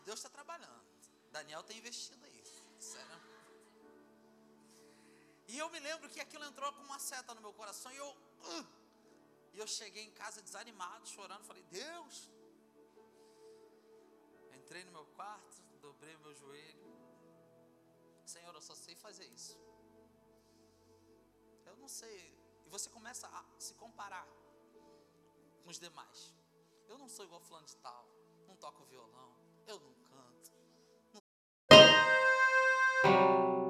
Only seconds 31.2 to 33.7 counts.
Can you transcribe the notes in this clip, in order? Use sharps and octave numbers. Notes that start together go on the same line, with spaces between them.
C5 D#5 A#5 C6
C3 F#3 G3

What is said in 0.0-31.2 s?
Deus está trabalhando. Daniel está investindo aí. Sério. E eu me lembro que aquilo entrou com uma seta no meu coração e eu. E eu cheguei em casa desanimado, chorando. Falei, Deus. Entrei no meu quarto, dobrei meu joelho. Senhor, eu só sei fazer isso. Eu não sei. E você começa a se comparar com os demais. Eu não sou igual fulano de tal. Não toco violão. Eu não canto. Não